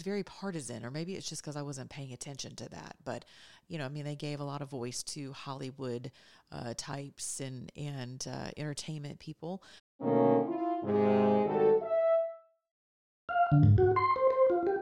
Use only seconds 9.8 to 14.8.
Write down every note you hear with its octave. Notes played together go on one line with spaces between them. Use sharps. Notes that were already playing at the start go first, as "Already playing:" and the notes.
B2 D3 D#3 A3 A#3 C#4
E4 F4
G#2 C3 G#3
G#1 G3 F#4 G4 A4
E5
F5
D3
G#2
F#4
C6
C5
C5
F4
G4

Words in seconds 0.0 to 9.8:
very partisan, or maybe it's just because I wasn't paying attention to that. But, you know, I mean, they gave a lot of voice to Hollywood uh, types and and uh, entertainment people.